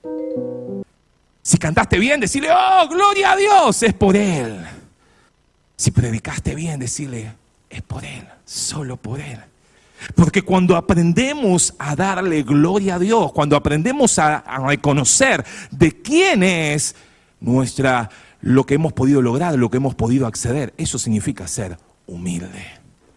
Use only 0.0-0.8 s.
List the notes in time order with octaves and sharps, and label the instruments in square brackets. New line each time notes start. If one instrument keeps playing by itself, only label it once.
[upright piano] D#4 [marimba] B4
[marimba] C5
B4
[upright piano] B2
G3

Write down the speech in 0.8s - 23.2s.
Si cantaste bien, decirle, oh, gloria a Dios, es por Él. Si predicaste bien, decirle, es por Él, solo por Él. Porque cuando aprendemos a darle gloria a Dios, cuando aprendemos a, a, reconocer de quién es nuestra, lo que hemos podido lograr, lo que hemos podido acceder, eso significa ser humilde.